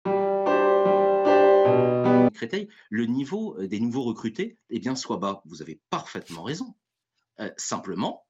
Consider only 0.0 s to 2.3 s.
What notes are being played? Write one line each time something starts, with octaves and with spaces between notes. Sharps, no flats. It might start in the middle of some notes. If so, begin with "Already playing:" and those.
G3
D4 G4 C5
G3
D4 G4 C5
B2
G3 B3